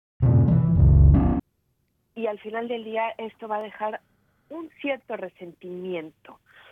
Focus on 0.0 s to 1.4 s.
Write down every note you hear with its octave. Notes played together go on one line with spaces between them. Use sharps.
A2 C3
E3 G3
F#1 C#2
F#3 B3 C#4